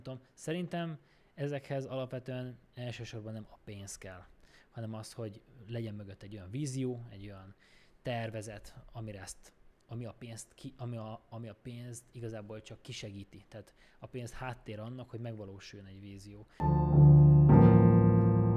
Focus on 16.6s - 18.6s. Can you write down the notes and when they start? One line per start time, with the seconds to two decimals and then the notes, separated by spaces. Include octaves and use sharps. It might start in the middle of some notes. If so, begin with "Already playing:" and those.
Already playing: D2 D3 F3 A5
16.90 D2 D3 F3
17.49 A1 G2 F3 A#3